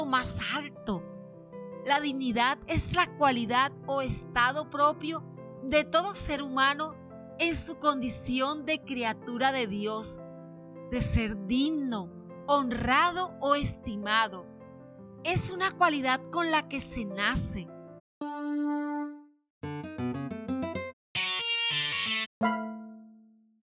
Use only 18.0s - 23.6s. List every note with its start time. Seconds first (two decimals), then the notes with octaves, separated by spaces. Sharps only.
18.21 D4
19.63 D3
19.83 D#4
19.98 B2
20.14 C#3
20.31 A3
20.48 C4
20.62 E4
20.75 C5
21.17 F#3
21.39 A#4
21.70 D3
21.91 A#4 C#5
22.06 A3
22.41 A3 F5 B5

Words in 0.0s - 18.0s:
más alto. La dignidad es la cualidad o estado propio de todo ser humano en su condición de criatura de Dios, de ser digno, honrado o estimado. Es una cualidad con la que se nace,